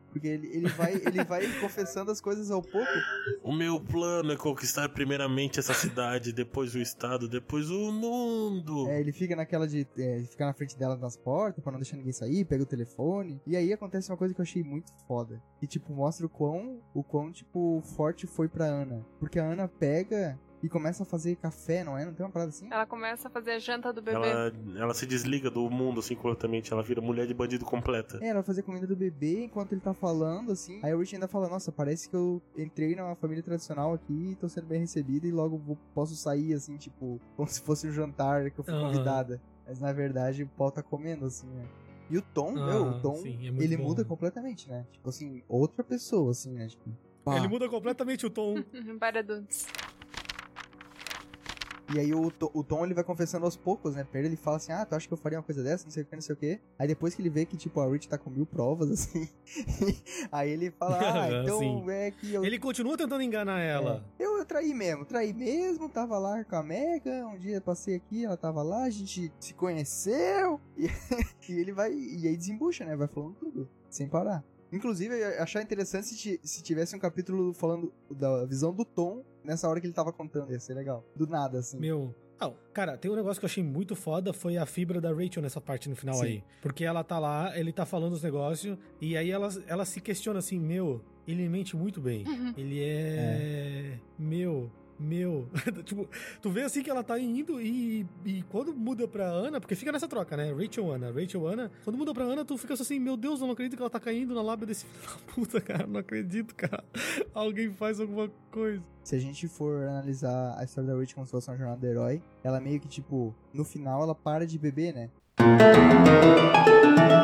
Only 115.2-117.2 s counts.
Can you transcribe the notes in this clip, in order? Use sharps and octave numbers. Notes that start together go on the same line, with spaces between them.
A#2
A3
E2
F2
D#3
E3
D5
G#5
A4
D4
E3
E5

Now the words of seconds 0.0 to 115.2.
Porque ele, ele vai, ele vai confessando as coisas ao pouco. O meu plano é conquistar primeiramente essa cidade, depois o estado, depois o mundo. É, ele fica naquela de é, ficar na frente dela nas portas pra não deixar ninguém sair, pega o telefone. E aí acontece uma coisa que eu achei muito foda. Que, tipo, mostra o quão, o quão, tipo, forte foi pra Ana. Porque a Ana pega e começa a fazer café, não é? Não tem uma parada assim? Ela começa a fazer a janta do bebê. Ela, ela se desliga do mundo assim completamente, ela vira mulher de bandido completa. É, ela fazer comida do bebê enquanto ele tá falando, assim. Aí o Rich ainda fala, nossa, parece que eu entrei numa família tradicional aqui, tô sendo bem recebida e logo vou- posso sair, assim, tipo, como se fosse um jantar que eu fui Aham. convidada. Mas na verdade o pau tá comendo, assim, né? E o Tom, Ah, meu, o Tom, sim, é ele bom. muda completamente, né? Tipo assim, outra pessoa, assim, né? Tipo, pá. Ele muda completamente o tom. Para adultos. E aí o, o Tom ele vai confessando aos poucos, né? Pra ele, fala assim, ah, tu acha que eu faria uma coisa dessa? Não sei o que, não sei o que. Aí depois que ele vê que, tipo, a Rich tá com mil provas, assim. aí ele fala, ah, então Sim. é que eu, Ele continua tentando enganar ela. eu, eu traí mesmo, traí mesmo, tava lá com a Mega, um dia passei aqui, ela tava lá, a gente se conheceu. E, e ele vai, e aí desembucha, né? Vai falando tudo, sem parar. Inclusive, eu ia achar interessante se, se tivesse um capítulo falando da visão do Tom nessa hora que ele tava contando, ia ser legal. Do nada, assim. Meu. Ah, cara, tem um negócio que eu achei muito foda, foi a fibra da Rachel nessa parte no final Sim. aí. Porque ela tá lá, ele tá falando os negócios, e aí ela, ela se questiona assim, meu, ele mente muito bem. Ele é. Meu. Meu. tipo, tu vê assim que ela tá indo e, e quando muda pra Ana, porque fica nessa troca, né? Rachel Ana, Rachel Ana. Quando muda pra Ana, tu fica assim, meu Deus, eu não acredito que ela tá caindo na lábia desse filho da puta, cara. Não acredito, cara. Alguém faz alguma coisa. Se a gente for analisar a história da Rich como se fosse uma jornada do herói, ela meio que, tipo, no final ela para de beber, né?